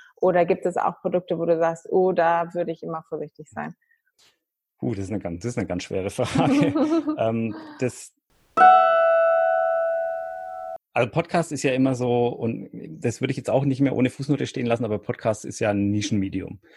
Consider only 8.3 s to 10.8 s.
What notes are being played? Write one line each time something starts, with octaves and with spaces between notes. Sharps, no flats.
E5 F#5